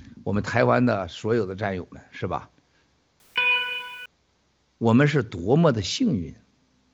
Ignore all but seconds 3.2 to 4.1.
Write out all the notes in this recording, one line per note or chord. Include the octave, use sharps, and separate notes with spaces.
B4